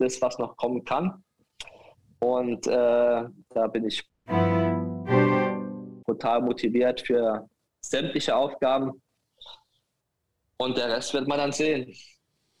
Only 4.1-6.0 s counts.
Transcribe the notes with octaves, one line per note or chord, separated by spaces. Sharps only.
G2 F3 B3 E4
B2 G3 D4 G4 C5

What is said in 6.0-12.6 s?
brutal motiviert für sämtliche Aufgaben. Und der Rest wird man dann sehen.